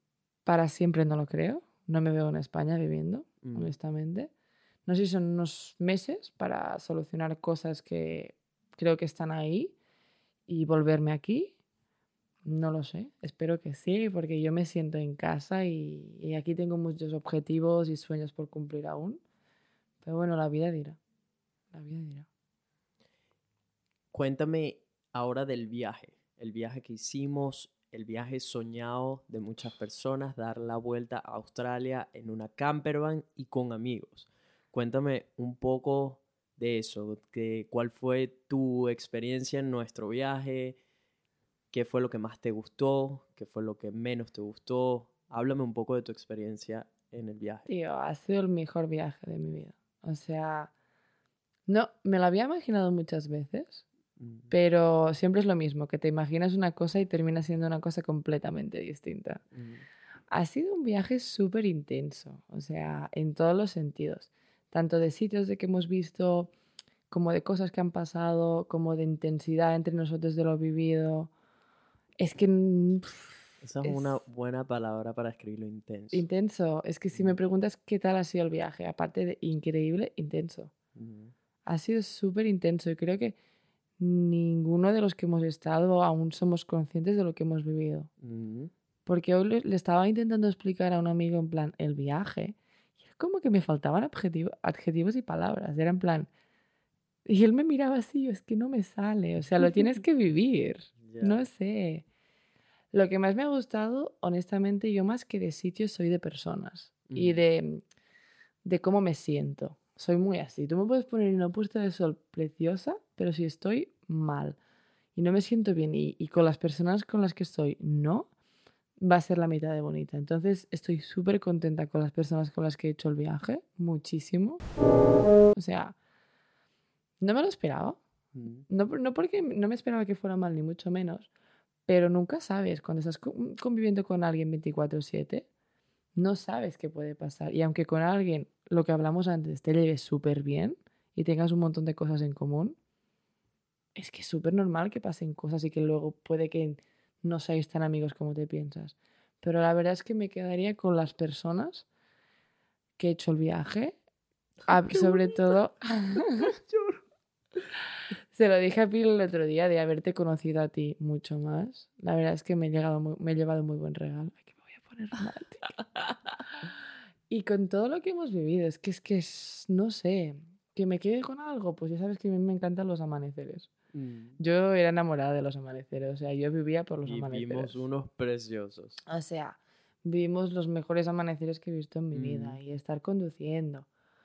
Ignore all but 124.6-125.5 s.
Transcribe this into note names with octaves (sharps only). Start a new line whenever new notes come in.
A#1 B2 D#3 C#4 D4 G#4
G#3